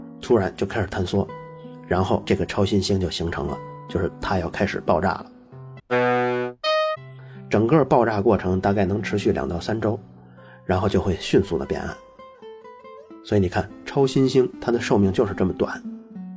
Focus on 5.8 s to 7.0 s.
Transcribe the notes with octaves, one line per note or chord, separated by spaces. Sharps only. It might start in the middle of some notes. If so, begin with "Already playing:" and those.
B2
D#5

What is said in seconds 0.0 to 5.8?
突然就开始坍缩，然后这个超新星就形成了，就是它要开始爆炸了。